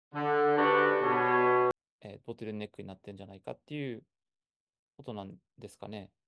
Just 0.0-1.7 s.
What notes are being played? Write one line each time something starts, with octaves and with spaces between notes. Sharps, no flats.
D3
G#2 D4 F#4 G4 B4 D5
B2 C#5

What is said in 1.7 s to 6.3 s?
えー、ボトルネックになってるんじゃないかっていうことなんですかね。